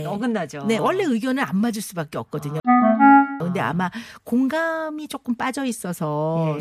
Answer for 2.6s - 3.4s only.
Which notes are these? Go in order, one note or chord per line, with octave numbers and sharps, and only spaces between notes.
B3
A3
C#4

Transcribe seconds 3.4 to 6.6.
아. 근데 아마 공감이 조금 빠져 있어서 예.